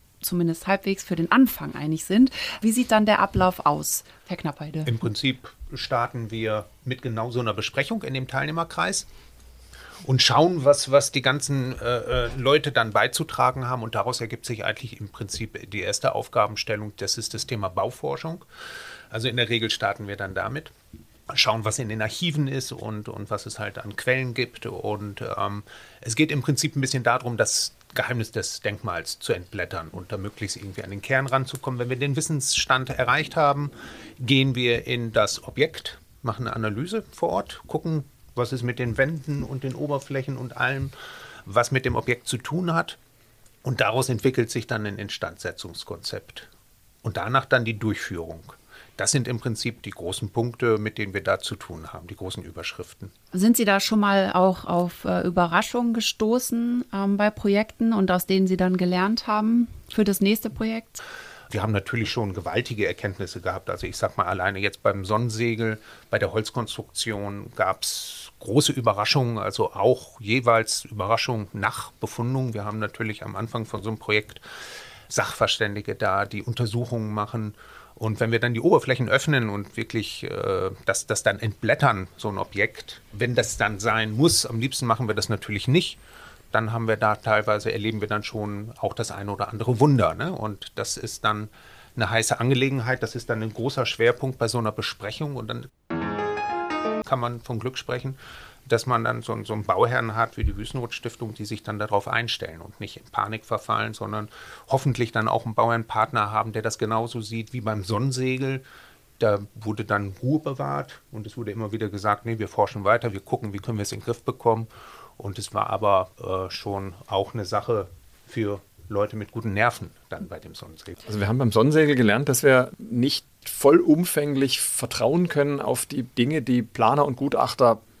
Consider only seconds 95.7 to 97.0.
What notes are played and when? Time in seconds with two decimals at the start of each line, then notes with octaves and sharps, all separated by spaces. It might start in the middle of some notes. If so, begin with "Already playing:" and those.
95.90 E2
96.01 G#2
96.18 G#4
96.37 G#5
96.49 F4
96.70 D#4
96.85 A3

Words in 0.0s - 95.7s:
zumindest halbwegs für den Anfang einig sind? Wie sieht dann der Ablauf aus, Herr Knappheide? Im Prinzip starten wir mit genau so einer Besprechung in dem Teilnehmerkreis und schauen, was, was die ganzen äh, äh, Leute dann beizutragen haben. Und daraus ergibt sich eigentlich im Prinzip die erste Aufgabenstellung. Das ist das Thema Bauforschung. Also in der Regel starten wir dann damit. Schauen, was in den Archiven ist und, und was es halt an Quellen gibt. Und ähm, es geht im Prinzip ein bisschen darum, das Geheimnis des Denkmals zu entblättern und da möglichst irgendwie an den Kern ranzukommen. Wenn wir den Wissensstand erreicht haben, gehen wir in das Objekt, machen eine Analyse vor Ort, gucken, was es mit den Wänden und den Oberflächen und allem, was mit dem Objekt zu tun hat. Und daraus entwickelt sich dann ein Instandsetzungskonzept. Und danach dann die Durchführung. Das sind im Prinzip die großen Punkte, mit denen wir da zu tun haben, die großen Überschriften. Sind Sie da schon mal auch auf äh, Überraschungen gestoßen ähm, bei Projekten und aus denen Sie dann gelernt haben für das nächste Projekt? Wir haben natürlich schon gewaltige Erkenntnisse gehabt. Also ich sag mal alleine jetzt beim Sonnensegel, bei der Holzkonstruktion gab es große Überraschungen, also auch jeweils Überraschungen nach Befundung. Wir haben natürlich am Anfang von so einem Projekt Sachverständige da, die Untersuchungen machen. Und wenn wir dann die Oberflächen öffnen und wirklich äh, das, das dann entblättern, so ein Objekt, wenn das dann sein muss, am liebsten machen wir das natürlich nicht, dann haben wir da teilweise, erleben wir dann schon auch das eine oder andere Wunder. Ne? Und das ist dann eine heiße Angelegenheit, das ist dann ein großer Schwerpunkt bei so einer Besprechung und dann